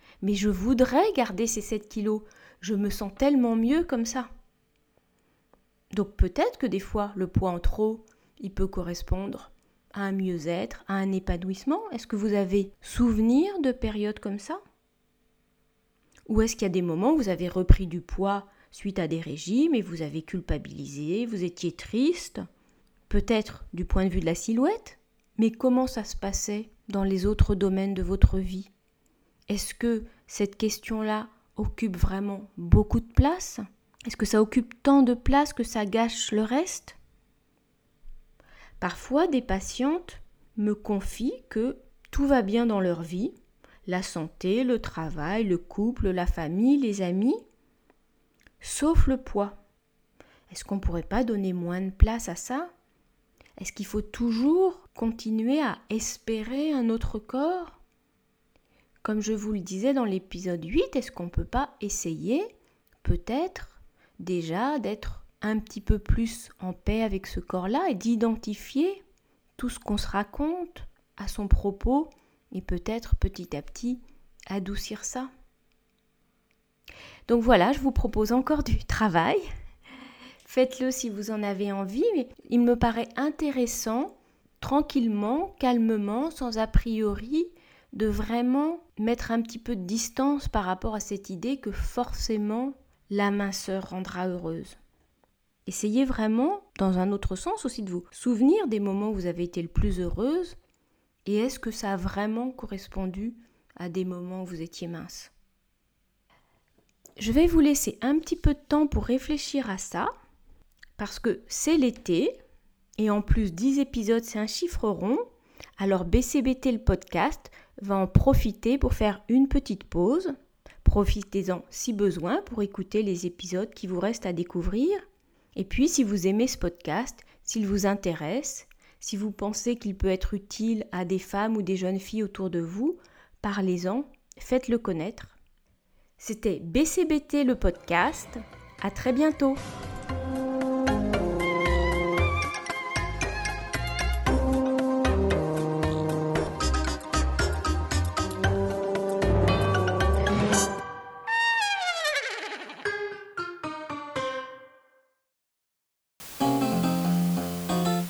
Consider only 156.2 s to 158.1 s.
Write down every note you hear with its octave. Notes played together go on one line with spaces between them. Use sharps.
C3 A#3 C#4
A3 C4
F2
C4 D#4
F2
F2
F3 D#4 F#4
F4 A4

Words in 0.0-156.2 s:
Mais je voudrais garder ces 7 kilos, je me sens tellement mieux comme ça. Donc peut-être que des fois, le poids en trop, il peut correspondre à un mieux-être, à un épanouissement? Est-ce que vous avez souvenir de périodes comme ça? Ou est-ce qu'il y a des moments où vous avez repris du poids suite à des régimes et vous avez culpabilisé, vous étiez triste? Peut-être du point de vue de la silhouette, mais comment ça se passait dans les autres domaines de votre vie? Est-ce que cette question-là occupe vraiment beaucoup de place? Est-ce que ça occupe tant de place que ça gâche le reste? Parfois, des patientes me confient que tout va bien dans leur vie, la santé, le travail, le couple, la famille, les amis, sauf le poids. Est-ce qu'on ne pourrait pas donner moins de place à ça? Est-ce qu'il faut toujours continuer à espérer un autre corps? Comme je vous le disais dans l'épisode 8, est-ce qu'on ne peut pas essayer, peut-être, déjà d'être un petit peu plus en paix avec ce corps-là et d'identifier tout ce qu'on se raconte à son propos et peut-être petit à petit adoucir ça. Donc voilà, je vous propose encore du travail. Faites-le si vous en avez envie, mais il me paraît intéressant, tranquillement, calmement, sans a priori, de vraiment mettre un petit peu de distance par rapport à cette idée que forcément la minceur rendra heureuse. Essayez vraiment, dans un autre sens aussi, de vous souvenir des moments où vous avez été le plus heureuse et est-ce que ça a vraiment correspondu à des moments où vous étiez mince? Je vais vous laisser un petit peu de temps pour réfléchir à ça, parce que c'est l'été, et en plus 10 épisodes c'est un chiffre rond, alors BCBT le podcast va en profiter pour faire une petite pause. Profitez-en si besoin pour écouter les épisodes qui vous restent à découvrir et puis, si vous aimez ce podcast, s'il vous intéresse, si vous pensez qu'il peut être utile à des femmes ou des jeunes filles autour de vous, parlez-en, faites-le connaître. C'était BCBT le podcast. À très bientôt!